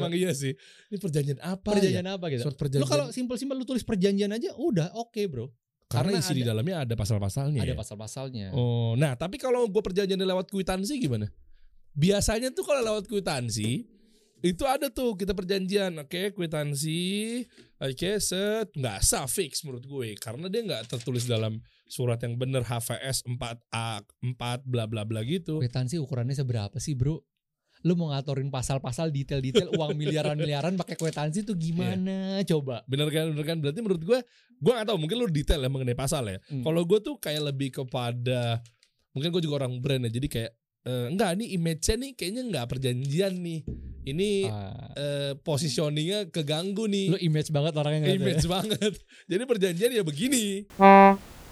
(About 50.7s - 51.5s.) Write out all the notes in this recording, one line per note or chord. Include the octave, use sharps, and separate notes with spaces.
G3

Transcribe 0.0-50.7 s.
emang iya sih. Ini perjanjian apa Perjanjian ya? apa gitu. Surat perjanjian. Lu kalau simpel-simpel lu tulis perjanjian aja udah oke, Bro. karena, karena isi di ada- dalamnya ada pasal-pasalnya. Ada ya? pasal-pasalnya. Oh, nah tapi kalau gue perjanjian lewat kwitansi gimana? Biasanya tuh kalau lewat kwitansi itu ada tuh kita perjanjian, oke kwitansi, oke set nggak sah fix menurut gue karena dia nggak tertulis dalam surat yang bener HVS 4A 4 bla bla bla gitu. Kwitansi ukurannya seberapa sih, Bro? Lu mau ngatorin pasal-pasal detail-detail uang miliaran-miliaran pakai kwitansi tuh gimana? Coba. Bener kan, bener kan. Berarti menurut gue, gue nggak tahu. Mungkin lu detail ya mengenai pasal ya. Hmm. Kalau gue tuh kayak lebih kepada, mungkin gue juga orang brand ya. Jadi kayak eh, enggak nih image-nya nih kayaknya nggak perjanjian nih. Ini Ah, eh, positioningnya keganggu nih. lu image banget orangnya nggak image banget. Jadi perjanjian ya begini.